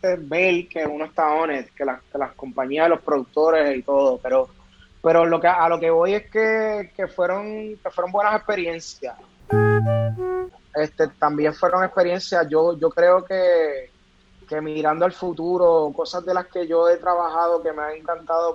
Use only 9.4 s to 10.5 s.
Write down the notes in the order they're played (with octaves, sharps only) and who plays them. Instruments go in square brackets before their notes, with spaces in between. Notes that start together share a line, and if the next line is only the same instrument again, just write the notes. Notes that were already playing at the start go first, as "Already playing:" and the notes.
[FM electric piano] A2 G5 [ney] G#4
[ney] D5
F#4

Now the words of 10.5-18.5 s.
este también fueron experiencias yo yo creo que, que mirando al futuro cosas de las que yo he trabajado que me han encantado